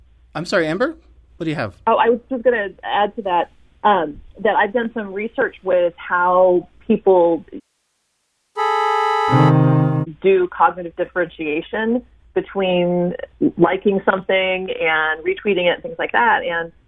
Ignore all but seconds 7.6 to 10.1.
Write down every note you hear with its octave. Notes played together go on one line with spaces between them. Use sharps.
G#4 A4 B5
C3 D#3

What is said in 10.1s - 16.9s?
do cognitive differentiation between liking something and retweeting it and things like that, and